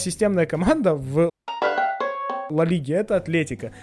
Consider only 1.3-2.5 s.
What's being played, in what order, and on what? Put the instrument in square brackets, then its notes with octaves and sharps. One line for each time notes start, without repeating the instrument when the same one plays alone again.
[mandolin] A#5
[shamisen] D3 G3 B4 [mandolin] E5 F5 F#6
[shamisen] G5
[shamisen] C5 [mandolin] C#5
[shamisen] C4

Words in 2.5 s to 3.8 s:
Ла Лиге это Атлетика,